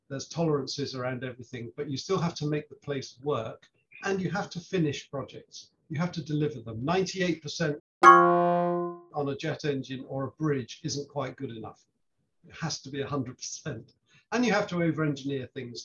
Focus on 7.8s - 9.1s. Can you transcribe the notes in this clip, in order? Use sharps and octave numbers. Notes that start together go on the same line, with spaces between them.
F3 F4 G5 C#6 D#6 F6 G#6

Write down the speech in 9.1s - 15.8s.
on a jet engine or a bridge isn't quite good enough. It has to be 100%. And you have to over engineer things